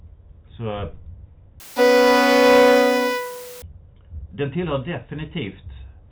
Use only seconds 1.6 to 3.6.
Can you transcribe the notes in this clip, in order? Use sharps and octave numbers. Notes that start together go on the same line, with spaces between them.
B3 C#4 B4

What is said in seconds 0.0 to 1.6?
Så